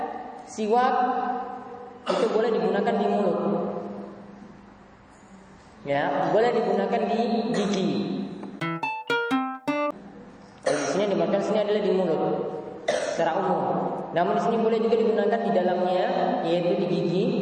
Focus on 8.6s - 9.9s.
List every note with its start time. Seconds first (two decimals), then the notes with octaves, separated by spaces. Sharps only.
8.61 E3
8.83 A5
9.10 A#4
9.31 C4
9.68 D4